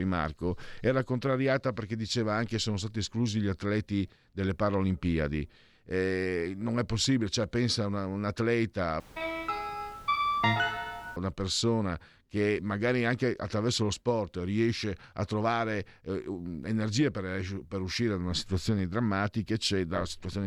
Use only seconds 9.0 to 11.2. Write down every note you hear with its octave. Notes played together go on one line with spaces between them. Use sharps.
E4
G#4 E6
D6
A2 F5 A#5
A4 F5 A#5 F#6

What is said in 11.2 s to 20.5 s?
una persona che magari anche attraverso lo sport riesce a trovare eh, energie per, per, uscire da una situazione drammatica, cioè da situazioni